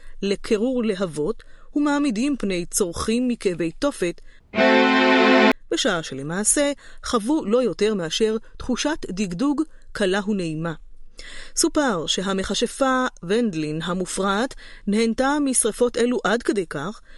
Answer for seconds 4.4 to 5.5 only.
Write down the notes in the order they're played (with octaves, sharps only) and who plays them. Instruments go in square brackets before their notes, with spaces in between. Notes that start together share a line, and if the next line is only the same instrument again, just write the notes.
[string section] A3 C4 F#4 A4 C5